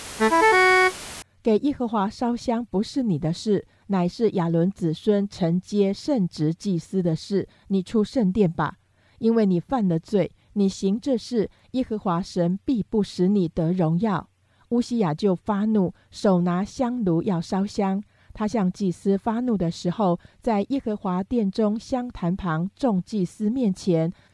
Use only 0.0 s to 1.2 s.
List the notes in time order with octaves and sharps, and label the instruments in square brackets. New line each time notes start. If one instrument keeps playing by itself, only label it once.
[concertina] A3
E4
A4
F#4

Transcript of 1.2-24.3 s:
给耶和华烧香不是你的事，乃是亚伦子孙承接圣职祭司的事。你出圣殿吧，因为你犯了罪。你行这事，耶和华神必不使你得荣耀。”乌西亚就发怒，手拿香炉要烧香。他向祭司发怒的时候，在耶和华殿中香坛旁众祭司面前，